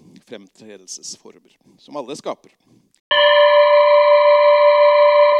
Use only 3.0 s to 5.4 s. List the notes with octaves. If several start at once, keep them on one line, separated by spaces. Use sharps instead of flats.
D5 B5 C6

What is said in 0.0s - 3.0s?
fremtredelsesformer, som alle skaper